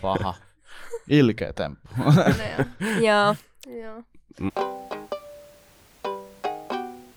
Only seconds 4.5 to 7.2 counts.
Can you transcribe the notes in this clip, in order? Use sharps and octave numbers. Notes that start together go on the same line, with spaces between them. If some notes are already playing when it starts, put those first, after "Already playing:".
G3 C4 B4
D#3 G#3
D5
G3 B4
D#3 G#4 F#5
B3 F#4 G4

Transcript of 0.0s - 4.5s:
paha. Ilkeä temppu. Joo. Joo.